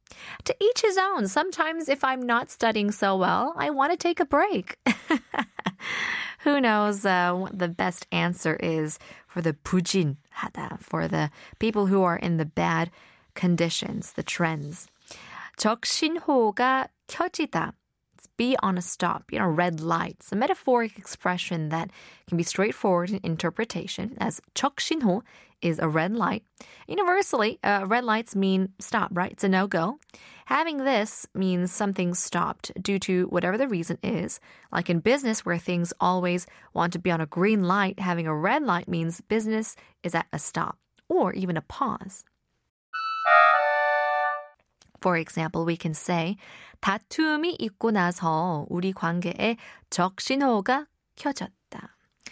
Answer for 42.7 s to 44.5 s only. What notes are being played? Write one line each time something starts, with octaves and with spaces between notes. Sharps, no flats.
E6 F#6
D#5 F5 F#5 G#5 D6 E6
D5 F#5 A5